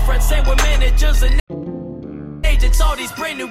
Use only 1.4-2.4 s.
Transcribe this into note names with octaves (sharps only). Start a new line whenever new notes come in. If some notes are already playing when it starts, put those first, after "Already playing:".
E2 D3 E3 F3
D#1 D2 F3 C4
D2